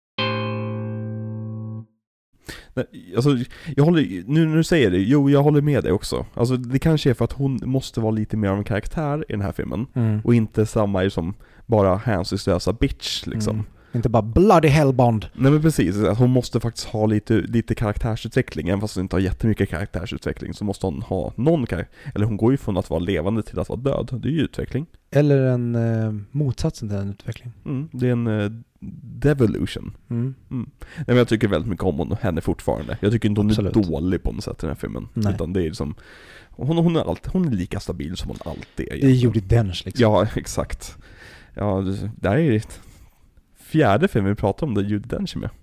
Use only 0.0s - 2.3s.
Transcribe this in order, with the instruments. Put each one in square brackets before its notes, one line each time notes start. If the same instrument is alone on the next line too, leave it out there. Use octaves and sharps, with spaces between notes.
[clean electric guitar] A2 D4 G4 C5 G#5 C6